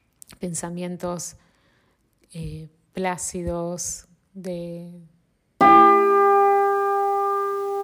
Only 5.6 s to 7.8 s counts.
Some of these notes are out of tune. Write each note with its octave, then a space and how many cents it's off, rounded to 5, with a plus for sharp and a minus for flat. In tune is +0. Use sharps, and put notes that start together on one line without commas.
G4 +30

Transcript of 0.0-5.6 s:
pensamientos eh, plácidos, de,